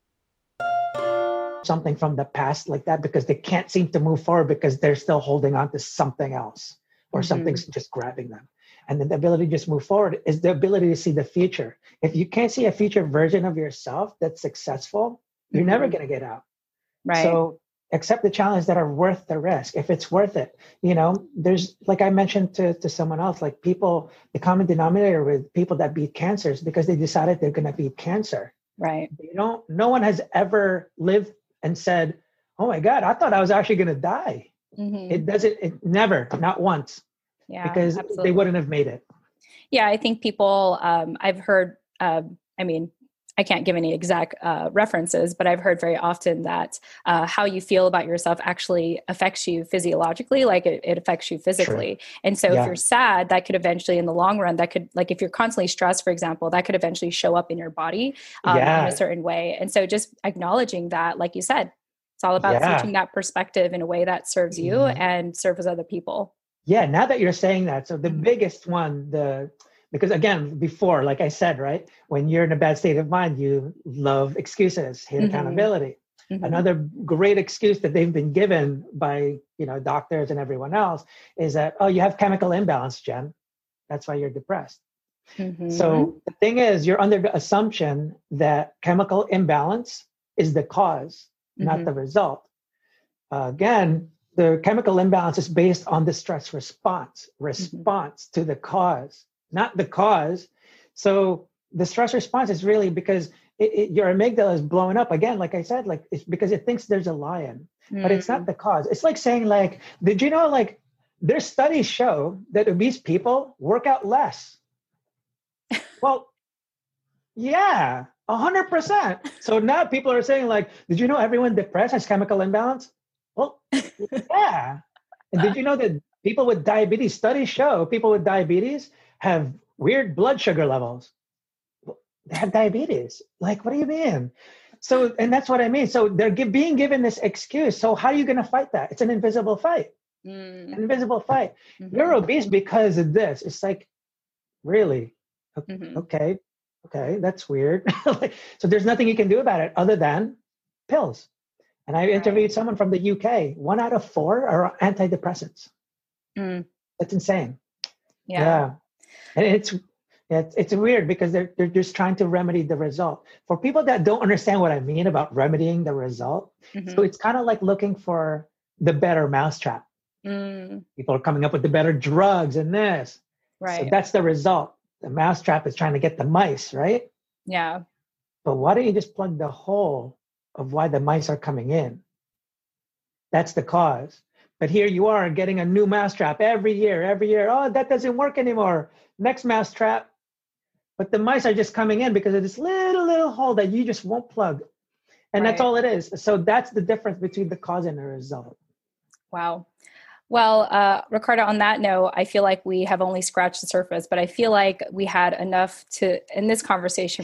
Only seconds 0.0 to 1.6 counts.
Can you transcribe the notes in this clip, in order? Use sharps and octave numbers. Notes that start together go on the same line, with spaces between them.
F5
D4 F4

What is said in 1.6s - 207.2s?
something from the past like that because they can't seem to move forward because they're still holding on to something else or Mhm. something's just grabbing them. And then the ability to just move forward is the ability to see the future. If you can't see a future version of yourself that's successful, you're never Mhm. going to get out. Right. So accept the challenge that are worth the risk. If it's worth it, you know, there's like I mentioned to, to someone else, like people, the common denominator with people that beat cancer is because they decided they're going to beat cancer. Right. You don't, no one has ever lived and said, oh my God, I thought I was actually going to die. Mhm. It doesn't, it never, not once, yeah. because absolutely. they wouldn't have made it. Yeah, I think people, um, I've heard, uh, I mean, I can't give any exact uh, references, but I've heard very often that uh, how you feel about yourself actually affects you physiologically, like it, it affects you physically. And so Yeah. if you're sad, that could eventually, in the long run, that could, like if you're constantly stressed, for example, that could eventually show up in your body um, Yeah. in a certain way. And so just acknowledging that, like you said, it's all about Yeah. switching that perspective in a way that serves you Mhm. and serves other people. Yeah, now that you're saying that, so the Mhm. biggest one, the because again, before, like I said, right, when you're in a bad state of mind, you love excuses, hate Mhm. accountability. Mhm. Another great excuse that they've been given by you know doctors and everyone else is that oh, you have chemical imbalance, Jen. That's why you're depressed. Mhm. So the thing is, you're under the assumption that chemical imbalance is the cause, not Mhm. the result. Uh, again, the chemical imbalance is based on the stress response, response to the cause, not the cause. So the stress response is really because it, it, your amygdala is blowing up again. Like I said, like it's because it thinks there's a lion, but it's not mm. the cause. It's like saying, like, did you know, like, their studies show that obese people work out less. well, yeah, a hundred percent. So now people are saying, like, did you know everyone depressed has chemical imbalance? Well, yeah. And did you know that people with diabetes studies show people with diabetes have weird blood sugar levels? They have diabetes. Like, what do you mean? So, and that's what I mean. So they're gi- being given this excuse. So how are you going to fight that? It's an invisible fight. Mm. An invisible fight. Mhm. You're obese because of this. It's like, really? Mhm. Okay. Okay. That's weird. So there's nothing you can do about it other than pills. And I interviewed someone from the UK. One out of four are antidepressants. Mm. That's insane. Yeah. And it's it's it's weird because they're they're just trying to remedy the result. For people that don't understand what I mean about remedying the result, Mhm. so it's kind of like looking for the better mousetrap. Mm. People are coming up with the better drugs and this. Right. So that's the result. The mousetrap is trying to get the mice, right? yeah. But why don't you just plug the hole of why the mice are coming in? That's the cause. But here you are getting a new mousetrap every year, every year. Oh, that doesn't work anymore. Next mousetrap. But the mice are just coming in because of this little, little hole that you just won't plug. And that's all it is. So that's the difference between the cause and the result. Wow. Well, uh, Ricardo, on that note, I feel like we have only scratched the surface, but I feel like we had enough to, in this conversation,